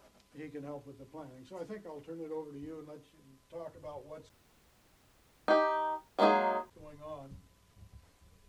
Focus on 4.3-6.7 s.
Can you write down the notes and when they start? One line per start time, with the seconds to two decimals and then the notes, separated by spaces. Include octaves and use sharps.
5.48 D#4 G4
6.19 F#3 G#3 A#3 D#4 G#4